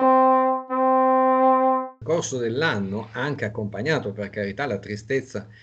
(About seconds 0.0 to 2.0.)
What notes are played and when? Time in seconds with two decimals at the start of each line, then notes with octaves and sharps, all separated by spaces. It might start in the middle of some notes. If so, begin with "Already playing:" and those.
Already playing: C4
0.70 C4